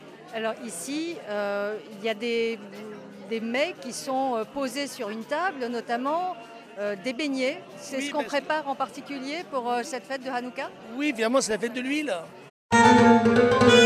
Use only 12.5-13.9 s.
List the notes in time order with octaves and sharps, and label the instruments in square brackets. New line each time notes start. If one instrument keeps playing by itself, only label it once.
[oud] A#3 [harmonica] A#4
[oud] B3 [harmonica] A4
[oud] A#3
A#3
B3
C4
B3
[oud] A#3 [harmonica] B4